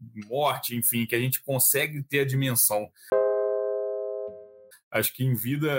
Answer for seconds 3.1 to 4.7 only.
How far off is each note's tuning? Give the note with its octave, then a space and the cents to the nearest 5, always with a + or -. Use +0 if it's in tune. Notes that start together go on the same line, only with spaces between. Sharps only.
G#4 -25 C5 -5 D#5 +40